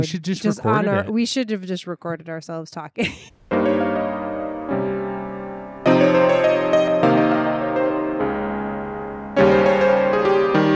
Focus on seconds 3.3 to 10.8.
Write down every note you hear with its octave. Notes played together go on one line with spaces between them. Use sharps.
G2 G3 A#3 D#4 C5
C#5
F5
D#5
C3 G3 C#4
C3 F3 C4 D#4 D#5
C#5
C5
C#5
D#5
D#5
D#5
C3 D#3 A#3 D#4 F5
D#5
F5
D#5
C#5
C5
C5
C#2 C#3 G#3
D#2 C#3 G3 C#4 C#5
C5
C#5
C5
G#4
G4
D#3 G3